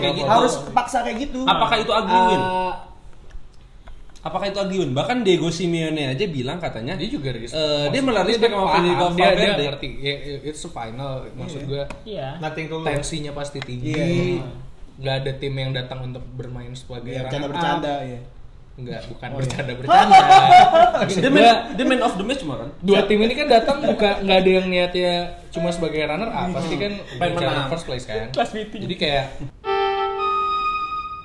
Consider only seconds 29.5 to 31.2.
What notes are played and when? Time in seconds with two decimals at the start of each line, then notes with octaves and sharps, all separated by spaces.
29.65 G4 A4
30.20 D#6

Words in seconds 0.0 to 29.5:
kayak gitu. Harus kepaksa kayak gitu. apakah itu Aguiwin Ah, apakah itu Aguiwin bahkan Diego Simeone aja bilang katanya dia juga respect. Eh, dia malah respect sama Federico dia, dia ngerti ya, it's a final maksud gue Iya. Nothing to tensinya pasti tinggi Iya, iya. nggak ada tim yang datang untuk bermain sebagai Iya, runner bercanda-bercanda up. ya. Enggak, bukan Oh, iya. bercanda bercanda. dia main, dia main of the match cuma kan Dua tim ini kan datang bukan nggak ada yang niatnya cuma sebagai runner up, pasti kan Pengen menang. first place kan. Class meeting. Jadi kayak